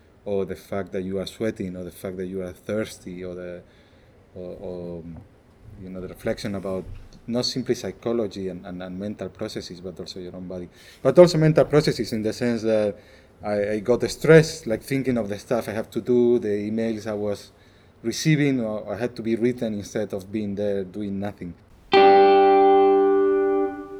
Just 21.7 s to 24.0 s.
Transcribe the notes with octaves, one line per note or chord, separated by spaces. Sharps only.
D4 G4